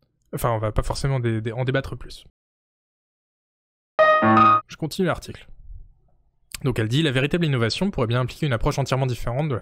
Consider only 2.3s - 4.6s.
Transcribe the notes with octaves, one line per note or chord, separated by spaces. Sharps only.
D#5
A2
D#6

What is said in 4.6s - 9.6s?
Je continue l'article. Donc elle dit la véritable innovation pourrait bien impliquer une approche entièrement différente de la